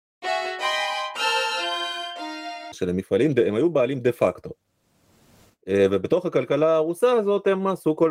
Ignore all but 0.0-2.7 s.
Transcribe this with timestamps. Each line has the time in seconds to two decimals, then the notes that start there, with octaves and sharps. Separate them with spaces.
0.23 F#4 G#4 E5
0.61 D#5 G5 G#5 B5 C6
1.16 A#4 C5 A5 E6 F6 G6
1.56 F4 G6
2.15 D#4 F5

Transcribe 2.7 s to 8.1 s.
של המפעלים, הם היו בעלים דה פקטו. אה, ובתוך הכלכלה הרוסה הזאת הם עשו כל